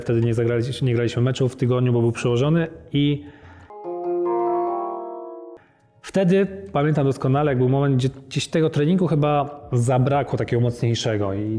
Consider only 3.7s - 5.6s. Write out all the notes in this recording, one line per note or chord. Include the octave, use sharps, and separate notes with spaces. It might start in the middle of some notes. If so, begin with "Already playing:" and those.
Already playing: G#3 C6
F3
F3
A#3 C6
C6
E4
C#6
G3